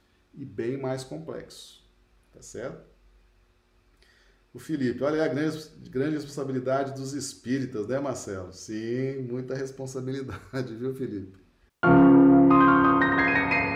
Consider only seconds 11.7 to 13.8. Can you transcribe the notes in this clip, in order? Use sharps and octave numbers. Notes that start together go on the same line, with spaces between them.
C#2 C#3 F3 C#6 F6
C6 D#6
G6
C#6 F6
D#6 G6
G6 A#6
A#6
G#6 C7
D#7
A#6 C#7
C7 D#7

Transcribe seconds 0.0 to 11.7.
e bem mais complexo. Tá certo? O Felipe, olha a grande, grande responsabilidade dos espíritas, né, Marcelo? Sim, muita responsabilidade, viu, Felipe?